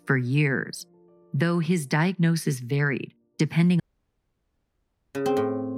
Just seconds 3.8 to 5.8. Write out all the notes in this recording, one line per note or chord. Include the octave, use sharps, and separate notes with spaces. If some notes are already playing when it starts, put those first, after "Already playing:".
C#3
C4
A2